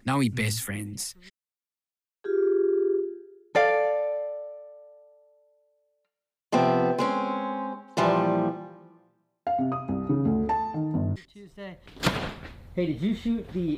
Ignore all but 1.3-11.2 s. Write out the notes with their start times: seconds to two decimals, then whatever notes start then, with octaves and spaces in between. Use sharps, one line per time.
2.24 F4 G4 G#4
3.55 A4 D5 F5
6.52 C3 F3 B3 C4
6.98 G#3 C4 C#4
7.97 A#2 E3 F3 G3
9.47 F5
9.58 C3
9.72 D#6
9.89 C2
10.09 C#3
10.25 D2
10.49 A5
10.74 D#3
10.94 G1